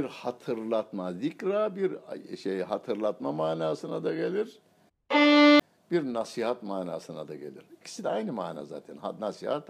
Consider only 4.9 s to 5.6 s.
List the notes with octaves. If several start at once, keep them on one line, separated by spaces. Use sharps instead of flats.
D4